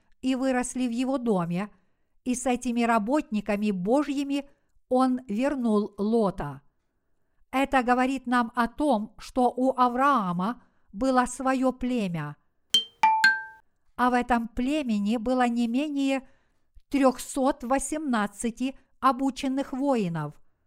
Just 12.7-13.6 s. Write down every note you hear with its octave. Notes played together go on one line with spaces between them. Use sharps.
G7
A5
G6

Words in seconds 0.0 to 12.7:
и выросли в его доме, и с этими работниками Божьими он вернул Лота. Это говорит нам о том, что у Авраама было свое племя,